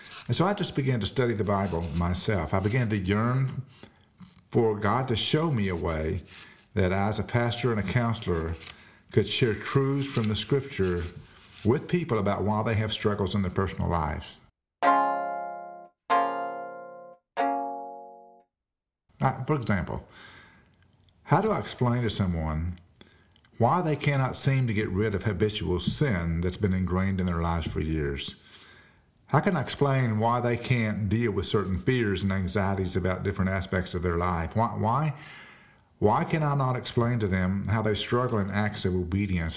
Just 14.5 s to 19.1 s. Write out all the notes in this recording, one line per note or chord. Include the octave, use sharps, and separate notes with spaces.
F3 G#3 C#4 F4
C#3 F3 A#3 F4
F#3 A#3 C#4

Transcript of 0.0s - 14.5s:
And so I just began to study the Bible myself. I began to yearn for God to show me a way that I, as a pastor and a counselor, could share truths from the scripture with people about why they have struggles in their personal lives.